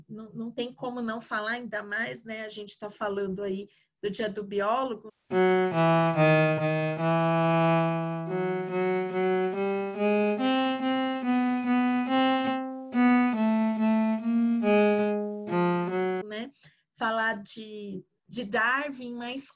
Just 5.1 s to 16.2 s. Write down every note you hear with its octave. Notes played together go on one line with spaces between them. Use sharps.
F#3
E3
D#3
D#3
E3
F#3
F#3
F#3
G3
G#3
C4
C4
B3
B3
C4
B3
A3
A3
A#3
G#3
F3
F#3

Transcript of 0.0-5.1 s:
não, não tem como não falar ainda mais, né? A gente está falando aí do dia do biólogo,